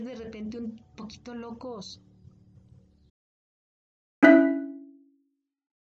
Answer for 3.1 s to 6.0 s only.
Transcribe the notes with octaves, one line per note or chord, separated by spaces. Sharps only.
C#4 D4 E4 E5 F#6 B6